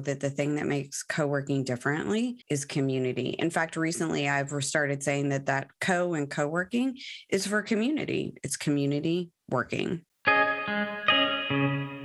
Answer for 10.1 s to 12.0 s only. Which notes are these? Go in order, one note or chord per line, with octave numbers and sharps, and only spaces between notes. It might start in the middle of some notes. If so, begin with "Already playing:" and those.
C#4 G#4 D#5
G#3
C#4 G#4 D#5
C#3